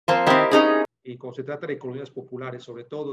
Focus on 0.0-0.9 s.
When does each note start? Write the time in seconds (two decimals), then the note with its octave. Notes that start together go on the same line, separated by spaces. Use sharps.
0.08 F3 A#3 C4
0.26 D#3 C4 E4 G4 A#4
0.51 C#4 D#4 G#4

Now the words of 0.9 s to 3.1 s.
y cuando se trata de colonias populares sobre todo.